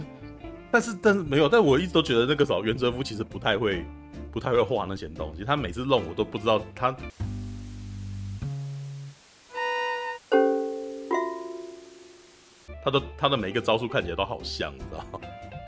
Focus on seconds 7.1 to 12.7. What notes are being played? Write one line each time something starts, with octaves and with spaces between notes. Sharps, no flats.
G1 G2
C#3
B4 A#5
C#4 G4 A4 C5
F4 F#4 E5